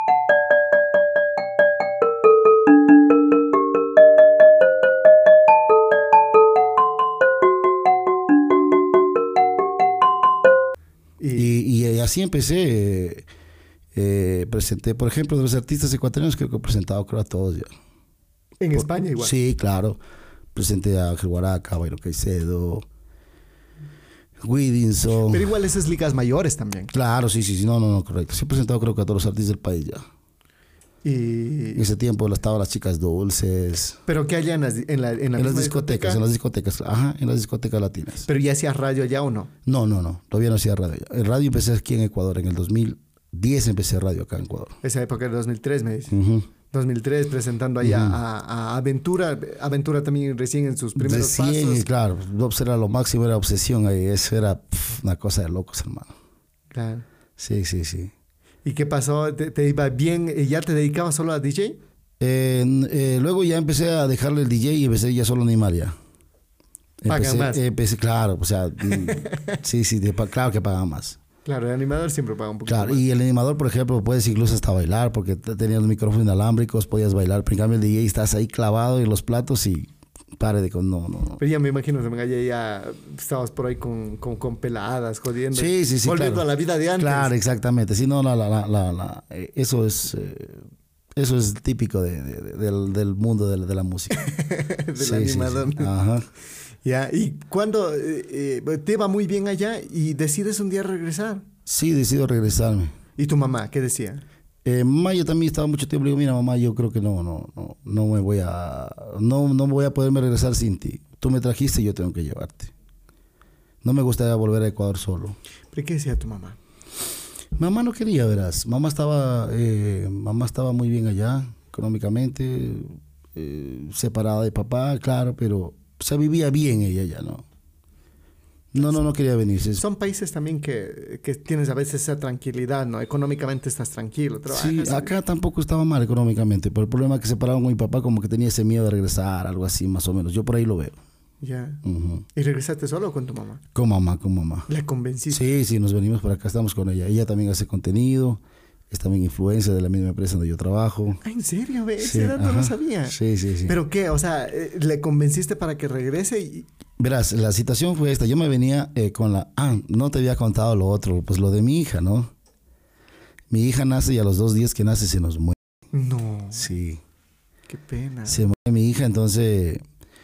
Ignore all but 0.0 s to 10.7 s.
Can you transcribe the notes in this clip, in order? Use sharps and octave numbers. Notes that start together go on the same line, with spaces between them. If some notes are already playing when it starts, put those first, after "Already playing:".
Already playing: A5
F#5
D5
D5
D5
D5
D5
G5
D5
G5
A#4
A4
A4
D4
D4
A#4
A#4
G4
A#4
D#5
D#5
D#5
C5
C5
D#5
D#5
A5
A4
D5
A5
A4
F#5
C6
C6
C5
F#4
F#4
F#5
F#4
D4
F#4
F#4
F#4
A#4
F#5
G4
F#5
C6
C6
C5